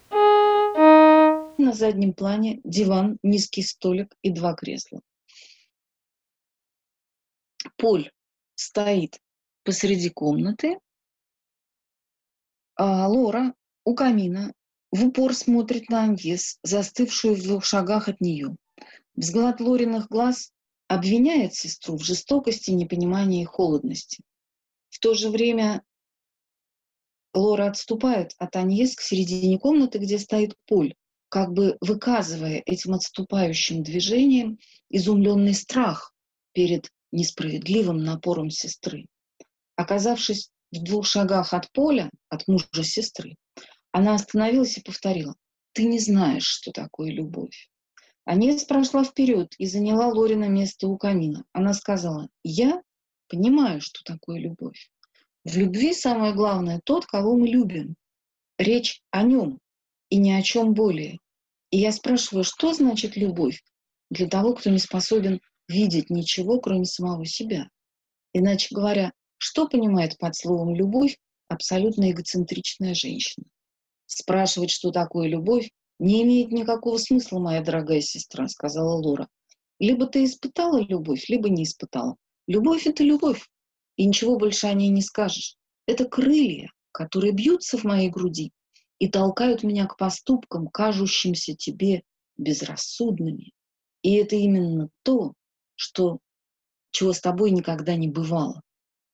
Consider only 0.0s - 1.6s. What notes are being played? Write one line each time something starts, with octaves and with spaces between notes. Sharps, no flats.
G#4
D#4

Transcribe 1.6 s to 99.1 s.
на заднем плане диван, низкий столик и два кресла. Поль стоит посреди комнаты, а Лора у камина в упор смотрит на Аньес, застывшую в двух шагах от нее. Взгляд Лориных глаз обвиняет сестру в жестокости, непонимании и холодности. В то же время Лора отступает от Аньес к середине комнаты, где стоит Поль, как бы выказывая этим отступающим движением изумленный страх перед несправедливым напором сестры. Оказавшись в двух шагах от поля, от мужа сестры, она остановилась и повторила, «Ты не знаешь, что такое любовь». Анис прошла вперед и заняла Лорина место у камина. Она сказала, «Я понимаю, что такое любовь. В любви самое главное тот, кого мы любим. Речь о нем и ни о чем более. И я спрашиваю, что значит любовь для того, кто не способен видеть ничего, кроме самого себя. Иначе говоря, что понимает под словом «любовь» абсолютно эгоцентричная женщина. Спрашивать, что такое любовь, не имеет никакого смысла, моя дорогая сестра, сказала Лора. Либо ты испытала любовь, либо не испытала. Любовь— это любовь, и ничего больше о ней не скажешь. Это крылья, которые бьются в моей груди и толкают меня к поступкам, кажущимся тебе безрассудными. И это именно то, что, чего с тобой никогда не бывало.